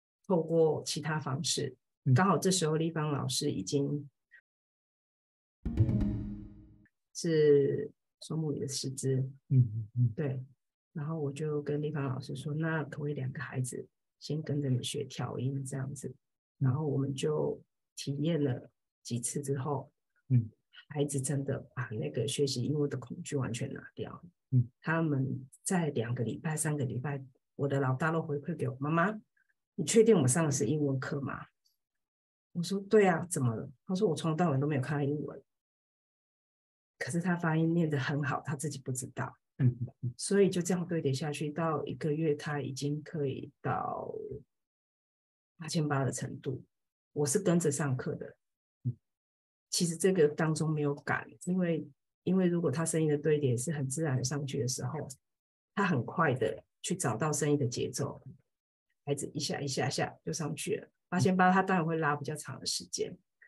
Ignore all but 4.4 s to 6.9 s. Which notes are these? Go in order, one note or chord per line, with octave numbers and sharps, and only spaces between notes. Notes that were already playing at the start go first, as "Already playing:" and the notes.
A#3
A2
G#3
D#4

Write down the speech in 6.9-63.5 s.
是双母语的师资，嗯嗯嗯。对，然后我就跟立芳老师说，那可不可以两个孩子先跟着你学调音这样子，然后我们就体验了几次之后，嗯，孩子真的把那个学习英文的恐惧完全拿掉，嗯，他们在两个礼拜、三个礼拜，我的老大都回馈给我妈妈，你确定我们上的是英文课吗？我说对啊，怎么了？他说我从头到尾都没有看到英文。可是他发音念得很好，他自己不知道，嗯，所以就这样堆叠下去，到一个月他已经可以到八千八的程度。我是跟着上课的，其实这个当中没有赶，因为因为如果他声音的堆叠是很自然的上去的时候，他很快的去找到声音的节奏，孩子一下一下下就上去了。八千八他当然会拉比较长的时间，